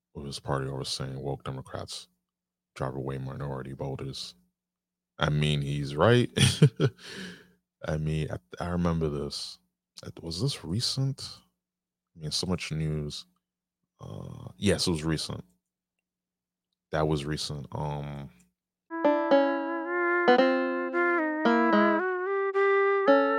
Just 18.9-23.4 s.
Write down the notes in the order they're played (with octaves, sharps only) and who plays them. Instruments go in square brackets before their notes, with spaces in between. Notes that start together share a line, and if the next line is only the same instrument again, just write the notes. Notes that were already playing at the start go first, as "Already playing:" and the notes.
Already playing: [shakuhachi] E4
[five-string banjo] D4
C#4
[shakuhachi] F4
[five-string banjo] B3
[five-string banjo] C4 [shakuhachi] F4
[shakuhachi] F4
D#4
[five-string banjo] A#3 [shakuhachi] E4
[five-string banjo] G#3
[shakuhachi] F#4
G4
G4
[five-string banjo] C#4 [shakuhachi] A4